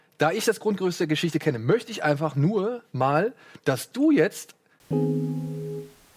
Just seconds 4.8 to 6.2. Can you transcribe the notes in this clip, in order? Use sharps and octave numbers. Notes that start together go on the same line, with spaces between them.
D#3 B3 C4 G#4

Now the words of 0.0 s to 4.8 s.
Da ich das Grundgerüst der Geschichte kenne, möchte ich einfach nur mal, dass du jetzt,